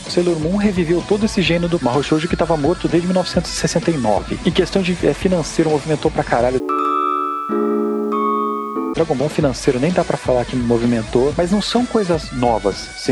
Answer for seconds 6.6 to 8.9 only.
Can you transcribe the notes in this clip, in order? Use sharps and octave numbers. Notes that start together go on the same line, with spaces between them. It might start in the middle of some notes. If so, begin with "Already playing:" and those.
Already playing: D4 F#4 A4
D6 E6
D#6
D6 E6
A3 D4 F4 G#4
C#6 D#6
C4 E4 A4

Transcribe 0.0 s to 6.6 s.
Sailor Moon reviveu todo esse gênero do Mahou que estava morto desde 1969. Em questão de é, financeiro, movimentou pra caralho.